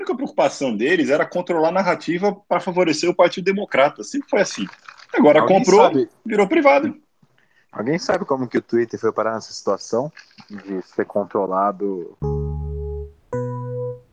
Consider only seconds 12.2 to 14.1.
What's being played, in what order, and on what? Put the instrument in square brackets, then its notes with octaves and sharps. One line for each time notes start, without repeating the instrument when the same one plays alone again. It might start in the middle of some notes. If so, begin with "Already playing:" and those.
[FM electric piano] D2 G#4
B2 B4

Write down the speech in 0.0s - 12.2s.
única preocupação deles era controlar a narrativa para favorecer o Partido Democrata. Sempre foi assim. Agora Alguém comprou, sabe- virou privado. Alguém sabe como que o Twitter foi parar nessa situação de ser controlado